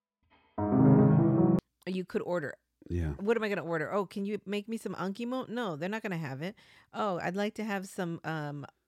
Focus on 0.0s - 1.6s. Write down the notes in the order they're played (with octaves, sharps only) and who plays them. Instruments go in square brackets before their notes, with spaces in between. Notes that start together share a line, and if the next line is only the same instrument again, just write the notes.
[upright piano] G#2
C3
D#3
C#3
D#3
E3
F#3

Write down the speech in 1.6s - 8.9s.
you could order. Yeah. What am I going to order? Oh, can you make me some ankimo? No, they're not going to have it. Oh, I'd like to have some um